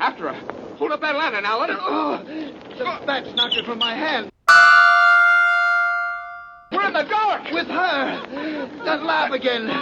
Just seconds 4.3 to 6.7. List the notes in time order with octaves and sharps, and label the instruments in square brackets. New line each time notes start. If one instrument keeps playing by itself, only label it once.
[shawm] F5 [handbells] D6 E6 F#6